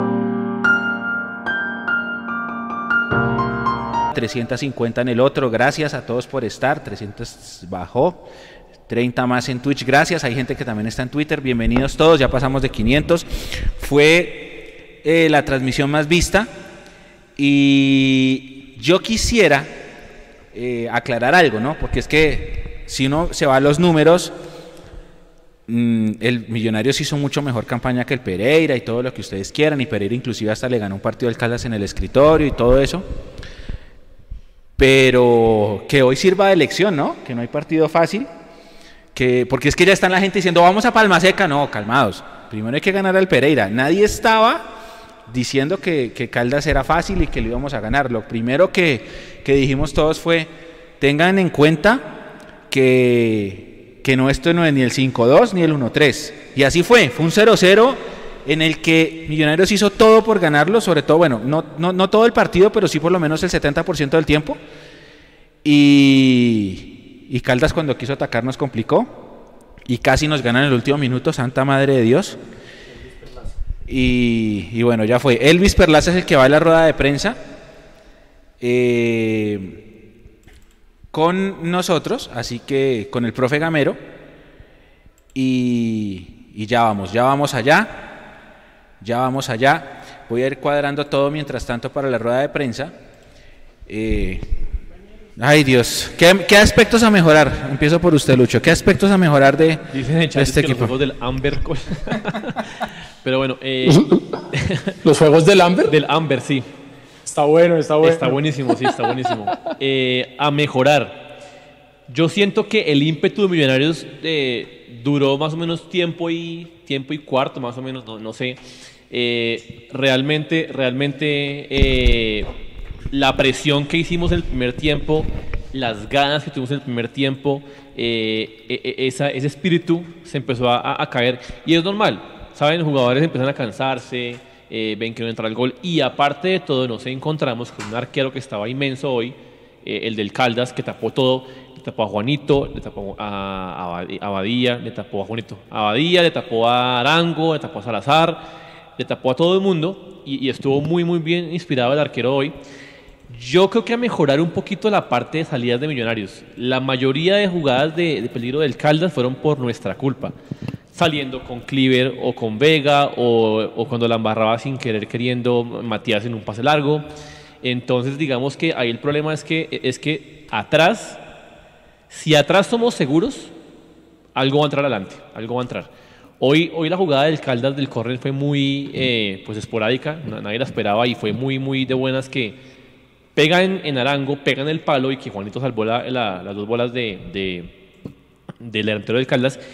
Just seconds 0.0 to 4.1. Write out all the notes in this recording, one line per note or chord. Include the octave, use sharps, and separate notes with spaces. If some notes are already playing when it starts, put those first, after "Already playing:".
Already playing: A#2 G3 C4 D6
F6
G6
F6
D6
D6
D6
F6
C2 A#2 A#3 F6
C6
C6
A#5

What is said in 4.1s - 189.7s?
350 en el otro. Gracias a todos por estar, 300 bajó, 30 más en Twitch. Gracias, hay gente que también está en Twitter. Bienvenidos todos, ya pasamos de 500. Fue eh, la transmisión más vista y yo quisiera eh, aclarar algo, ¿no? Porque es que si uno se va a los números, mm, el Millonarios hizo mucho mejor campaña que el Pereira y todo lo que ustedes quieran, y Pereira inclusive hasta le ganó un partido del Caldas en el escritorio y todo eso. Pero que hoy sirva de lección, ¿no? Que no hay partido fácil. Que, porque es que ya están la gente diciendo, vamos a Palma Seca. No, calmados. Primero hay que ganar al Pereira. Nadie estaba diciendo que, que Caldas era fácil y que lo íbamos a ganar. Lo primero que, que dijimos todos fue, tengan en cuenta que, que no esto no es ni el 5-2 ni el 1-3. Y así fue, fue un 0-0 en el que Millonarios hizo todo por ganarlo, sobre todo, bueno, no, no, no todo el partido, pero sí por lo menos el 70% del tiempo. Y, y Caldas cuando quiso atacar nos complicó y casi nos ganan en el último minuto, Santa Madre de Dios. Y, bueno, ya fue. Elvis Perlaza es el que va a la rueda de prensa eh, con nosotros, así que con el profe Gamero. Y, ya vamos, ya vamos allá. Ya vamos allá. Voy a ir cuadrando todo mientras tanto para la rueda de prensa. Eh, ay Dios, ¿Qué, aspectos a mejorar? Empiezo por usted, Lucho. ¿Qué aspectos a mejorar de, este equipo? Los juegos del Amber. Pero bueno, eh, los juegos del Amber. Del Amber, sí. Está bueno, está bueno. Está buenísimo, sí, está buenísimo. Eh, a mejorar. Yo siento que el ímpetu de Millonarios duró más o menos tiempo y tiempo y cuarto, más o menos, no, no sé. realmente, realmente la presión que hicimos en el primer tiempo, las ganas que tuvimos en el primer tiempo, eh, e, e, esa, ese espíritu se empezó a, caer. Y es normal, ¿saben? Los jugadores empiezan a cansarse, eh, ven que no entra el gol. Y aparte de todo, nos encontramos con un arquero que estaba inmenso hoy, eh, el del Caldas, que tapó todo. Le tapó a Juanito, le tapó a, Abadía, le tapó a Juanito. A Abadía, le tapó a Arango, le tapó a Salazar, le tapó a todo el mundo. Y, y estuvo muy, muy bien inspirado el arquero hoy. Yo creo que a mejorar un poquito la parte de salidas de Millonarios. La mayoría de jugadas de, peligro del Caldas fueron por nuestra culpa. Saliendo con Cleaver o con Vega o, cuando la embarraba sin querer queriendo Matías en un pase largo. Entonces digamos que ahí el problema es que, es que atrás, si atrás somos seguros, algo va a entrar adelante, algo va a entrar. Hoy, hoy la jugada del Caldas del córner fue muy eh, pues esporádica, nadie la esperaba y fue muy, muy de buenas que pega en, Arango, pega en el palo y que Juanito salvó las dos bolas de, del delantero del Caldas